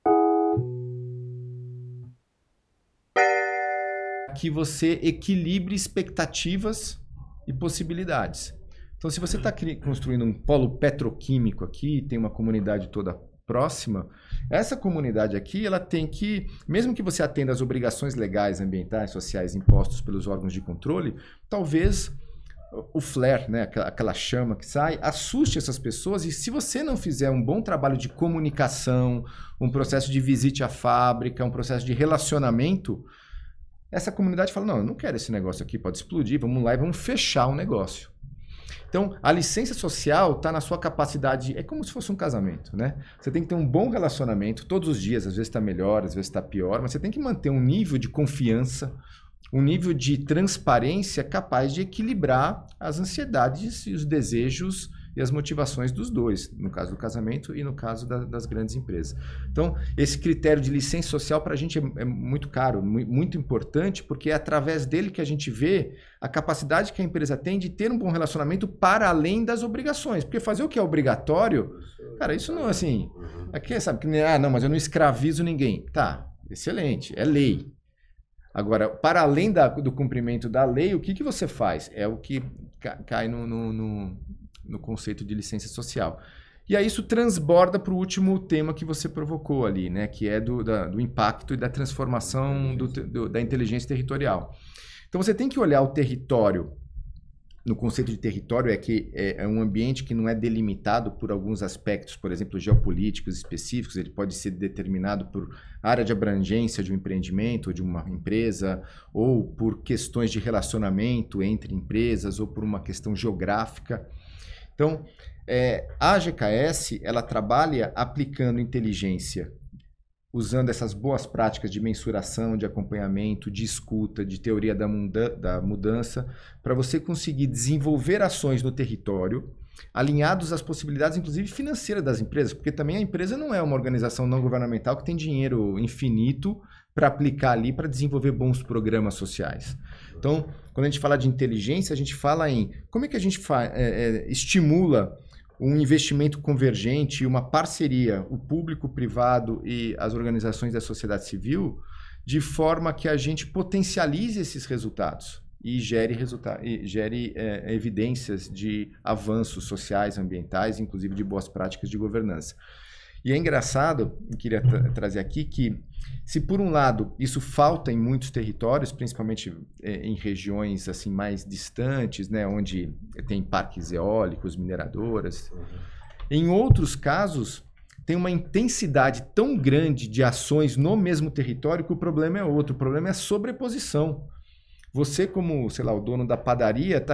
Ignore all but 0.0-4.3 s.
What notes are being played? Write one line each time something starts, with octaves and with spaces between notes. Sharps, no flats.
E4 G#4 F#5
B2
G4 D5 F#5 F#6 A6 C7